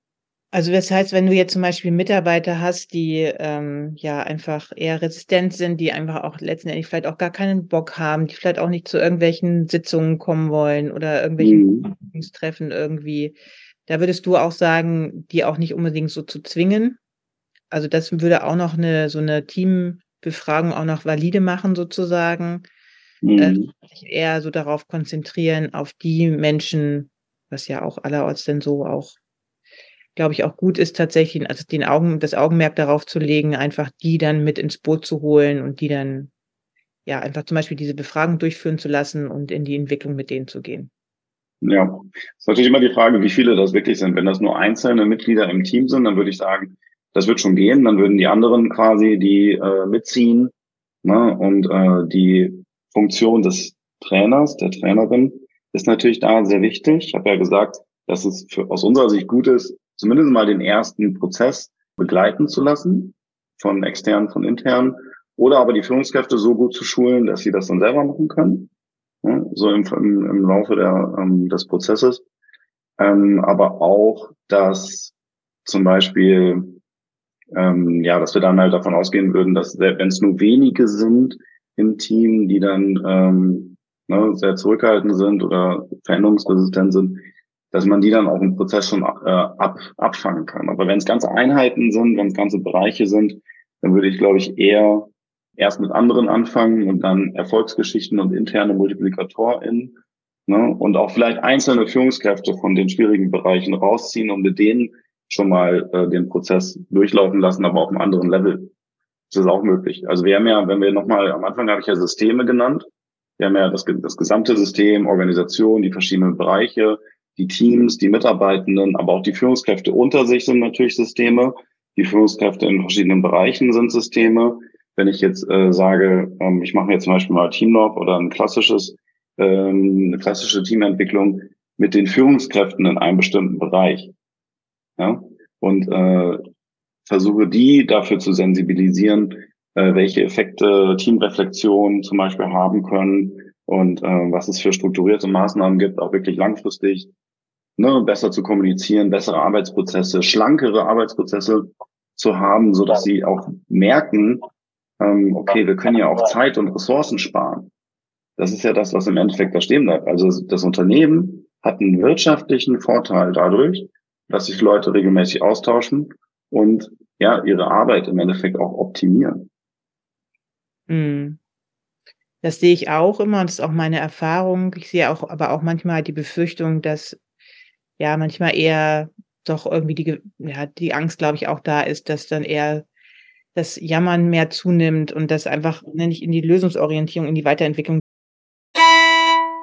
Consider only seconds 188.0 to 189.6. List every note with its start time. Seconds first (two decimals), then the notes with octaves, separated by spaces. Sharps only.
188.75 E4 B5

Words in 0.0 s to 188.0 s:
Also das heißt, wenn du jetzt zum Beispiel Mitarbeiter hast, die ähm, ja einfach eher resistent sind, die einfach auch letztendlich vielleicht auch gar keinen Bock haben, die vielleicht auch nicht zu irgendwelchen Sitzungen kommen wollen oder irgendwelchen mhm. Treffen irgendwie, da würdest du auch sagen, die auch nicht unbedingt so zu zwingen. Also das würde auch noch eine so eine Teambefragung auch noch valide machen sozusagen. Äh, mhm. Äh, eher so darauf konzentrieren auf die Menschen, was ja auch allerorts denn so auch, glaube ich, auch gut ist, tatsächlich, also den Augen, das Augenmerk darauf zu legen, einfach die dann mit ins Boot zu holen und die dann, ja, einfach zum Beispiel diese Befragung durchführen zu lassen und in die Entwicklung mit denen zu gehen. Ja, ist natürlich immer die Frage, wie viele das wirklich sind. Wenn das nur einzelne Mitglieder im Team sind, dann würde ich sagen, das wird schon gehen. Dann würden die anderen quasi die äh, mitziehen. Ne? Und äh, die Funktion des Trainers, der Trainerin, ist natürlich da sehr wichtig. Ich habe ja gesagt, dass es für, aus unserer Sicht gut ist, zumindest mal den ersten Prozess begleiten zu lassen, von extern, von intern, oder aber die Führungskräfte so gut zu schulen, dass sie das dann selber machen können, ja, so im, im, im Laufe der, ähm, des Prozesses. Ähm, aber auch, dass zum Beispiel, ähm, ja, dass wir dann halt davon ausgehen würden, dass wenn es nur wenige sind im Team, die dann ähm, ne, sehr zurückhaltend sind oder veränderungsresistent sind, dass man die dann auch im Prozess schon äh, ab, abfangen kann. Aber wenn es ganze Einheiten sind, wenn es ganze Bereiche sind, dann würde ich, glaube ich, eher erst mit anderen anfangen und dann Erfolgsgeschichten und interne MultiplikatorInnen ne, und auch vielleicht einzelne Führungskräfte von den schwierigen Bereichen rausziehen und mit denen schon mal äh, den Prozess durchlaufen lassen, aber auf einem anderen Level. Das ist auch möglich. Also wir haben ja, wenn wir nochmal, am Anfang habe ich ja Systeme genannt. Wir haben ja das, das gesamte System, Organisation, die verschiedenen Bereiche, die Teams, die Mitarbeitenden, aber auch die Führungskräfte unter sich sind natürlich Systeme. Die Führungskräfte in verschiedenen Bereichen sind Systeme. Wenn ich jetzt äh, sage, ähm, ich mache jetzt zum Beispiel mal Teamlog oder ein klassisches, ähm, eine klassische Teamentwicklung mit den Führungskräften in einem bestimmten Bereich. Ja? Und äh, versuche die dafür zu sensibilisieren, äh, welche Effekte Teamreflexion zum Beispiel haben können und äh, was es für strukturierte Maßnahmen gibt, auch wirklich langfristig ne, besser zu kommunizieren, bessere Arbeitsprozesse, schlankere Arbeitsprozesse zu haben, so dass sie auch merken, ähm, okay, wir können ja auch Zeit und Ressourcen sparen. Das ist ja das, was im Endeffekt da stehen bleibt. Also das Unternehmen hat einen wirtschaftlichen Vorteil dadurch, dass sich Leute regelmäßig austauschen und ja, ihre Arbeit im Endeffekt auch optimieren. Mm. Das sehe ich auch immer und das ist auch meine Erfahrung. Ich sehe auch, aber auch manchmal die Befürchtung, dass ja manchmal eher doch irgendwie die, ja, die Angst, glaube ich, auch da ist, dass dann eher das Jammern mehr zunimmt und dass einfach ne, nicht in die Lösungsorientierung, in die Weiterentwicklung